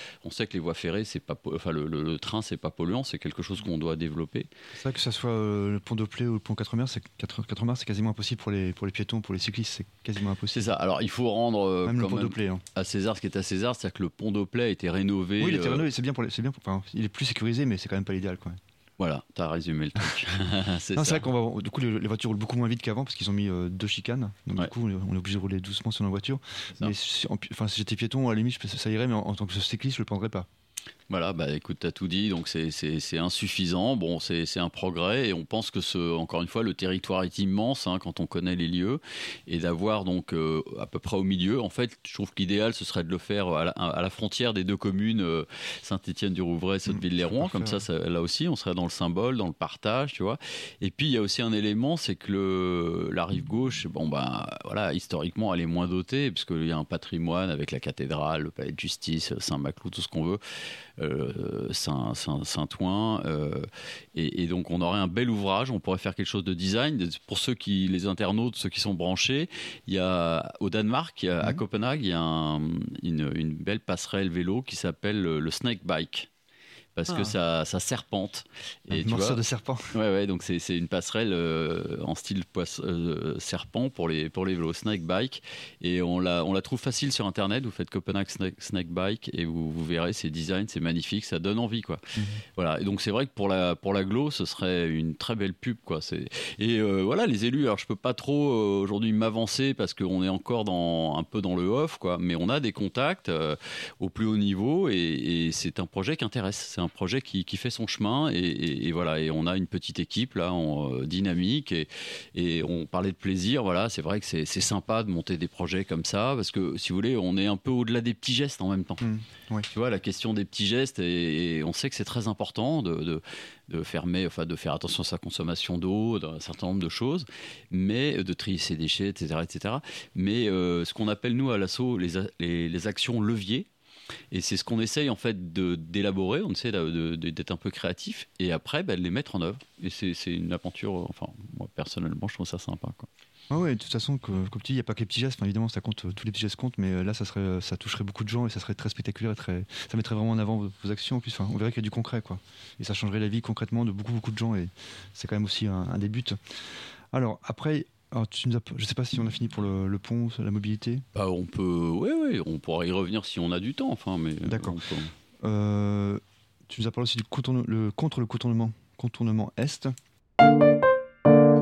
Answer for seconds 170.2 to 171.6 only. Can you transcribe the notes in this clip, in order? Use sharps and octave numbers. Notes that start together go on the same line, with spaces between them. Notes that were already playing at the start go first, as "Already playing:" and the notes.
D3 A#3 F5
D5
C5
D3 A#3 D5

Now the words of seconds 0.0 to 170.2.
on sait que les voies ferrées, c'est pas, enfin, le, le- le train, c'est pas polluant, c'est quelque chose qu'on doit développer. C'est vrai que ce soit euh, le pont de Plé ou le pont 4 mers, c'est 4, 4 mers, c'est quasiment impossible pour les, pour les piétons, pour les cyclistes, c'est quasiment C'est impossible. ça. Alors, il faut rendre euh, Même le pont même hein. à César ce qui est à César, c'est-à-dire que le pont d'Oplay a été rénové. Oui, il était euh, rénové, c'est bien pour les, bien pour, enfin, il est plus sécurisé, mais c'est quand même pas l'idéal, quoi. Voilà, t'as résumé le truc. c'est vrai qu'on va, du coup, les, les voitures roulent beaucoup moins vite qu'avant parce qu'ils ont mis euh, deux chicanes. Donc, Ouais. du coup, on est, obligé de rouler doucement sur nos voitures. Mais si, en enfin, si j'étais piéton, à la limite, ça irait, mais en, en tant que cycliste, je le prendrais pas. Voilà, bah écoute, t'as tout dit, donc c'est- insuffisant. Bon, c'est un progrès et on pense que ce, encore une fois, le territoire est immense hein, quand on connaît les lieux et d'avoir donc euh, à peu près au milieu. En fait, je trouve que l'idéal ce serait de le faire à la, à la frontière des deux communes, euh, Saint-Étienne-du-Rouvray, Sotteville-les-Rouen. Mmh, Comme ça, là aussi, on serait dans le symbole, dans le partage, tu vois. Et puis il y a aussi un élément, c'est que le, la rive gauche, bon bah voilà, historiquement, elle est moins dotée puisqu'il y a un patrimoine avec la cathédrale, le palais de justice, Saint-Maclou, tout ce qu'on veut Saint, Saint, Saint-Ouen. euh, et, et donc, on aurait un bel ouvrage. On pourrait faire quelque chose de design. Pour ceux qui, les internautes, ceux qui sont branchés, il y a au Danemark, à Mhm. Copenhague, il y a un- une, une belle passerelle vélo qui s'appelle le, le Snake Bike. Parce que Ah. ça, ça serpente. Et Un tu morceau vois, de serpent. Ouais, ouais, donc c'est une passerelle euh, en style poisse- euh, serpent pour les, pour les vélos, snake bike. Et on la, on la trouve facile sur internet. Vous faites Copenhague snake, snake bike et vous, vous verrez, c'est design, c'est magnifique, ça donne envie, quoi. Mhm. Voilà. Et donc c'est vrai que pour la, pour la Glo, ce serait une très belle pub, quoi. Et euh, voilà, les élus, alors je peux pas trop aujourd'hui m'avancer parce qu'on est encore dans, un peu dans le off, quoi. Mais on a des contacts au plus haut niveau et, et c'est un projet qui intéresse. C'est un projet qui, qui fait son chemin et, et- et voilà. Et on a une petite équipe là, en, euh, dynamique et, et on parlait de plaisir. Voilà, c'est vrai que c'est sympa de monter des projets comme ça parce que si vous voulez, on est un peu au-delà des petits gestes en même temps. Mmh, ouais. Tu vois, la question des petits gestes et, on sait que c'est très important de, de, de fermer, enfin de faire attention à sa consommation d'eau, d'un certain nombre de choses, mais de trier ses déchets, etc., etc. Mais euh, ce qu'on appelle nous à l'assaut les, a- les, les actions leviers. Et c'est ce qu'on essaye en fait d'élaborer, on essaie d'être un peu créatif et après bah, de les mettre en œuvre. Et c'est une aventure, euh, enfin moi personnellement je trouve ça sympa. Quoi. Ah ouais, de toute façon, comme tu dis, il n'y a pas que les petits gestes. Enfin, évidemment, ça compte, euh, tous les petits gestes comptent, mais euh, là, ça, serait, ça toucherait beaucoup de gens et ça serait très spectaculaire. Et très, ça mettrait vraiment en avant vos, actions. En plus, on verrait qu'il y a du concret, quoi. Et ça changerait la vie concrètement de beaucoup, beaucoup de gens. Et c'est quand même aussi un, un des buts. Alors, après, alors, tu nous as- je ne sais pas si on a fini pour le, le pont, la mobilité. Bah, on peut, ouais, ouais, on pourra y revenir si on a du temps. Enfin, mais D'accord. on peut- Euh, tu nous as parlé aussi du contourne- le, contre le contournement, contournement Est.